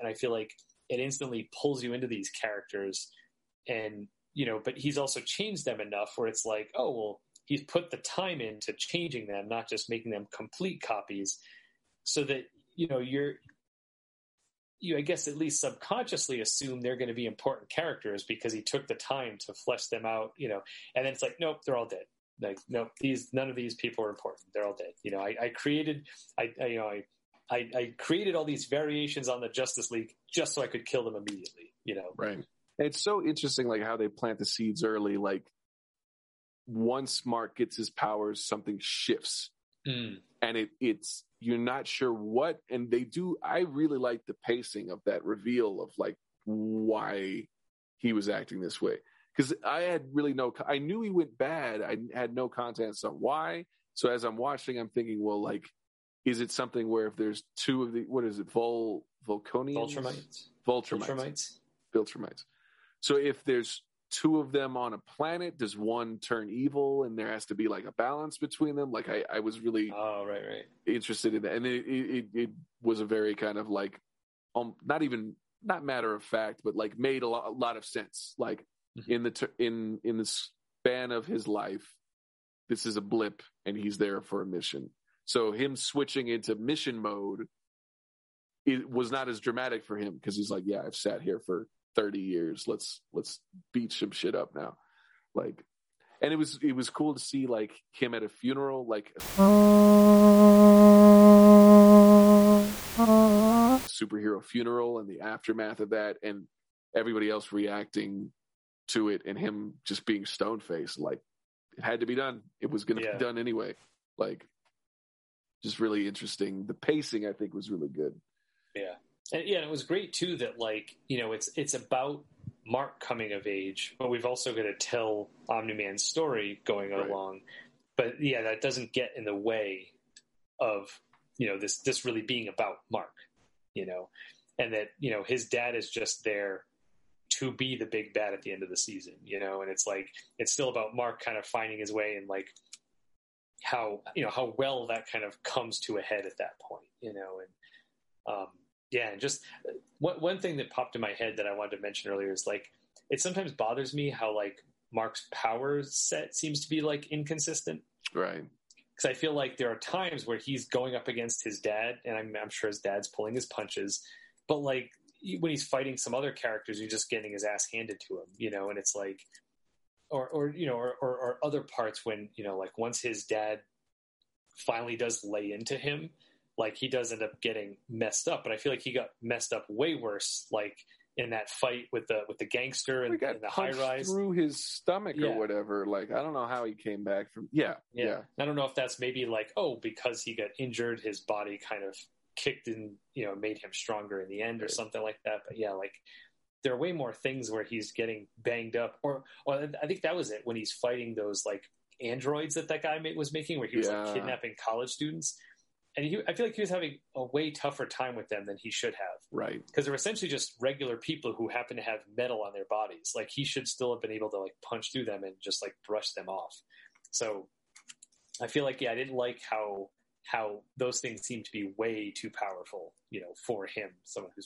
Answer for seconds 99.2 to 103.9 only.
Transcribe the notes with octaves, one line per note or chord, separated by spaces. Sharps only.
G3
G#3
A#3
A3
G#3
A3
A#3
C4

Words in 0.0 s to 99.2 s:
And I feel like it instantly pulls you into these characters, and you know, but he's also changed them enough where it's like, oh well, he's put the time into changing them, not just making them complete copies, so that you know you're you I guess at least subconsciously assume they're going to be important characters because he took the time to flesh them out, you know, and then it's like, nope, they're all dead. Like, nope, these none of these people are important. They're all dead. You know, I, I created, I, I you know, I I, I created all these variations on the Justice League just so I could kill them immediately. You know, right? And it's so interesting, like how they plant the seeds early. Like once Mark gets his powers, something shifts, Mm. and it it's you're not sure what. And they do. I really like the pacing of that reveal of like why he was acting this way because I had really no. I knew he went bad. I had no context on why. So as I'm watching, I'm thinking, well, like, is it something where if there's two of the what is it, Vol Volconians, Ultramites, Voltramites, Ultramites. Viltrumites. So if there's two of them on a planet, does one turn evil, and there has to be like a balance between them? Like I, I was really Oh, right, right. interested in that, and it, it, it was a very kind of like, um, not even not matter of fact, but like made a lot, a lot of sense. Like Mhm. in the ter- in in the span of his life, this is a blip, and he's there for a mission. So him switching into mission mode, it was not as dramatic for him because he's like, yeah, I've sat here for thirty years. Let's let's beat some shit up now, like. And it was it was cool to see like him at a funeral, like a